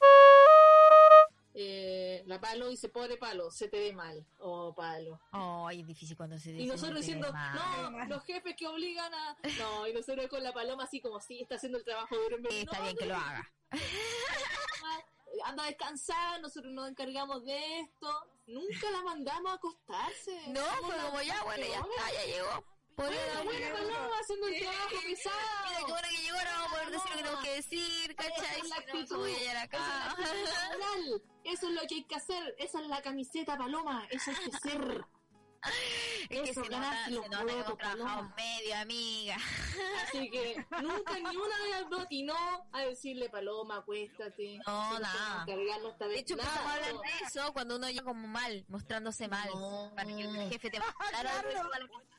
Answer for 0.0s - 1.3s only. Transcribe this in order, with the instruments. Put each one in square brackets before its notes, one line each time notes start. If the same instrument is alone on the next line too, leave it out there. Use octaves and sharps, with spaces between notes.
[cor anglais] C#5
D#5
D#5
D#5